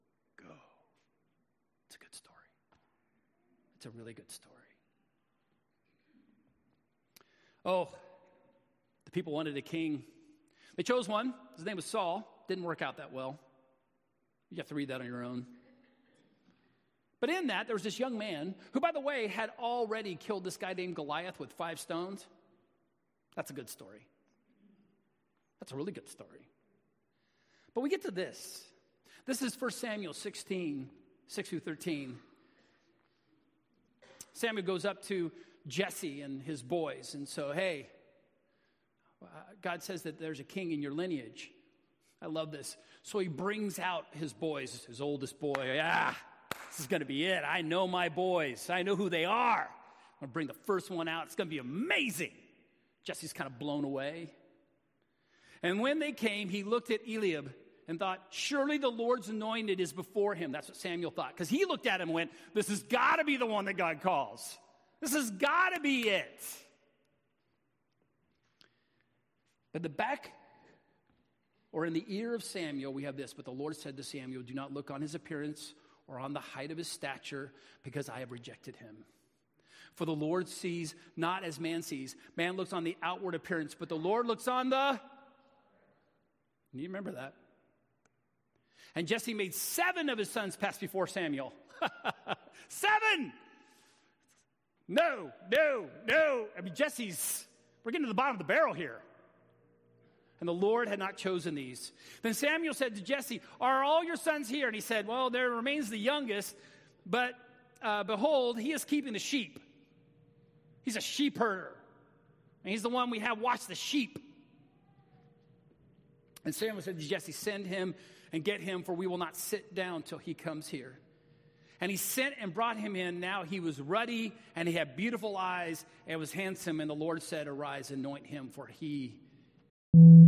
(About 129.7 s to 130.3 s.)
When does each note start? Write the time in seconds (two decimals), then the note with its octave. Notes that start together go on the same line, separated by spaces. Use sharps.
129.94 E3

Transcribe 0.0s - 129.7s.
go. It's a good story. It's a really good story. Oh, the people wanted a king. They chose one. His name was Saul. Didn't work out that well. You have to read that on your own. But in that, there was this young man who, by the way, had already killed this guy named Goliath with five stones. That's a good story. That's a really good story. But we get to this. This is 1 Samuel 16, 6 through 13. Samuel goes up to Jesse and his boys. And so, hey, God says that there's a king in your lineage. I love this. So he brings out his boys, his oldest boy. Ah, this is going to be it. I know my boys, I know who they are. I'm going to bring the first one out. It's going to be amazing. Jesse's kind of blown away. And when they came, he looked at Eliab and thought, Surely the Lord's anointed is before him. That's what Samuel thought. Because he looked at him and went, This has got to be the one that God calls. This has got to be it. But the back or in the ear of Samuel, we have this. But the Lord said to Samuel, Do not look on his appearance or on the height of his stature, because I have rejected him. For the Lord sees not as man sees. Man looks on the outward appearance, but the Lord looks on the. You remember that? And Jesse made seven of his sons pass before Samuel. seven! No, no, no. I mean, Jesse's, we're getting to the bottom of the barrel here. And the Lord had not chosen these. Then Samuel said to Jesse, Are all your sons here? And he said, Well, there remains the youngest, but uh, behold, he is keeping the sheep. He's a sheep herder. And he's the one we have watch the sheep. And Samuel said to Jesse, Send him and get him, for we will not sit down till he comes here. And he sent and brought him in. Now he was ruddy and he had beautiful eyes and was handsome. And the Lord said, Arise, anoint him, for he,